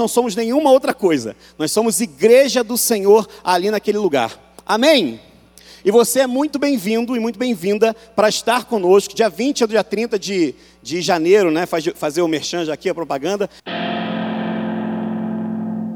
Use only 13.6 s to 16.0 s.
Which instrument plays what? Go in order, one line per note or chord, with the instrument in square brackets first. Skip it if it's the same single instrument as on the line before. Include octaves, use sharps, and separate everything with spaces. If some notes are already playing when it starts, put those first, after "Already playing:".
[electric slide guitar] A2 F3 F#3 C4 E4 F4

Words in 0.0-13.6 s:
não somos nenhuma outra coisa. Nós somos igreja do Senhor ali naquele lugar. Amém? E você é muito bem-vindo e muito bem-vinda para estar conosco. Dia 20 ao dia 30 de, de janeiro, né? Faz, fazer o merchan já aqui, a propaganda.